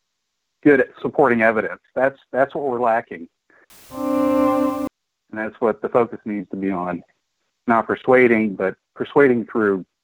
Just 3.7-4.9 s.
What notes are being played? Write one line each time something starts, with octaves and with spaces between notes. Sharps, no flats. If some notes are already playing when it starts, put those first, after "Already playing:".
C4 D4